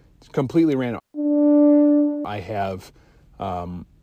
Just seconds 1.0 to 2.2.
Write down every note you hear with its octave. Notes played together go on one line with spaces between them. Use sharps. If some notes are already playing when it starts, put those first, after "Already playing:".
D4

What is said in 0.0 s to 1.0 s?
It's completely random.